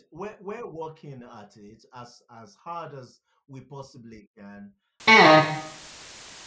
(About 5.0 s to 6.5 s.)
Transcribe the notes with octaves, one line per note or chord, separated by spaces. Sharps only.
A3
D#3